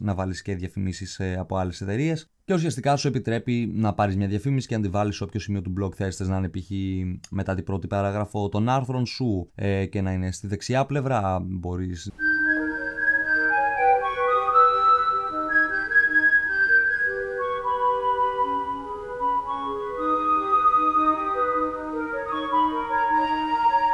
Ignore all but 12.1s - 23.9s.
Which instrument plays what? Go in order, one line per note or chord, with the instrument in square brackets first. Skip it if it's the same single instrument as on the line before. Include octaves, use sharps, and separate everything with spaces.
[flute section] D#4 G6
D#4
G#6
A#4
G6
C#5
D#4 G#6
D#4
G6
A#4
G#5
C#5
B4 G5
G4
C#6
B4
D#6
G4
B4 E6
G4
B4
G4
D#4
D#4 G#6
G4 G6
A#4 G#6
D#4 G#6
D#4
G4 G6
A#4
B4 G#6
G4
B4
C#6
G4
B4 B5
G4
B4
G4
C#4
C#4
G#4
B4
C#4 B5
C#4
C#6
G#4
B4
D#4 D#6
D#4
G4
B4
D#4
D#4
G4
B4
D#4
D#4
A#4
C#5
D#6
D#4 C#6
D#4 B5
A#4
C#5 A#5
D#4 A#5
D#4
A#4
C#5